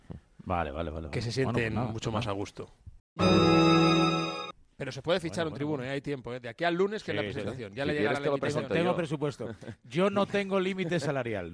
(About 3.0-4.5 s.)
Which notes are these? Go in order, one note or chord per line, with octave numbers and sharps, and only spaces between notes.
B1 E3 F#3 G#4 C#5 D#6 E6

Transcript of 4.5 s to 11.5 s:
Pero se puede fichar un tribuno, ¿eh? hay tiempo. ¿eh? De aquí al lunes, que es la presentación. Ya le llegará la invitación. Tengo presupuesto. Yo no tengo límite salarial.